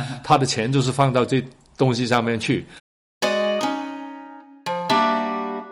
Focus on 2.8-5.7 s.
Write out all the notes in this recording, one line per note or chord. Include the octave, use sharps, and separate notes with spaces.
G#3 F#4 D5 D#5
C#4 D#4
F3
G3 A#3 D4 F#4 G4 E5